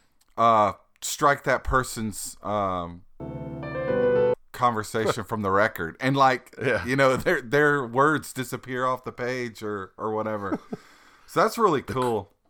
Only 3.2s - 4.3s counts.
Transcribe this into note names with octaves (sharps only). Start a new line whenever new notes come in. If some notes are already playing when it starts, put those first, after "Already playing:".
Already playing: D2 C3 E3 A3 A4
D5
C5
B2 G3 B3 B4
B4
A4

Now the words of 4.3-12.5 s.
conversation from the record and like Yeah. you know their their words disappear off the page or or whatever so that's really cool